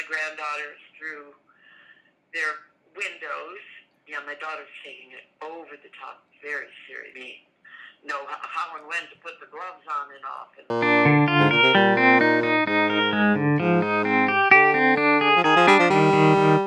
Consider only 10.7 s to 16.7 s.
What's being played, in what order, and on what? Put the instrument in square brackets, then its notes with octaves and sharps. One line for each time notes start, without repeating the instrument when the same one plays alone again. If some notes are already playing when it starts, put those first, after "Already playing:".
Already playing: [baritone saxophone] A#2
[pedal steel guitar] D4
D3
F4
[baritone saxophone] G#2
[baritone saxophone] A#2 [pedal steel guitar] A#4
[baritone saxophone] C3
[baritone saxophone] A#2 [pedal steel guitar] G3
[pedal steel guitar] C4
D#4
D#4
[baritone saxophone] G#2 [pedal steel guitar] D#4
[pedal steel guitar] A#4
G#3
D3
[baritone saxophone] G#2 [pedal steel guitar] F3
[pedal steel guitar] D#4
C4
G4
[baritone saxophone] D3 [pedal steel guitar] G4
[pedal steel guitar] C4
D4
G#4
[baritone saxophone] F3
[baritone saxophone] D#3 [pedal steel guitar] G#4
[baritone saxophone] F3
[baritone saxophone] G3 [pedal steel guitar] D4
[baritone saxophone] F3
[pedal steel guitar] D#3 [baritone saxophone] G3
[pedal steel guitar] D#3
D#3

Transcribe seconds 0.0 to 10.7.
granddaughters through their windows. Yeah, my daughter's taking it over the top, very serious. Me know how, how and when to put the gloves on and off and